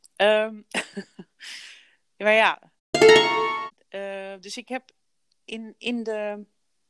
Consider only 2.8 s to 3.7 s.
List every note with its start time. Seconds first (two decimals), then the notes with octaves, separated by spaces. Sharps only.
2.94 F5
3.02 A4
3.09 A#5
3.16 C#6